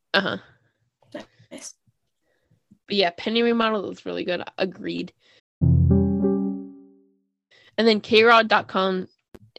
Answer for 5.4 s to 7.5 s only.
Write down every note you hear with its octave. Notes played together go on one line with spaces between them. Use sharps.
F2 C3 E3
G3 C#4 G4
G3 C#4 G4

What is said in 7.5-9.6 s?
And then krod.com.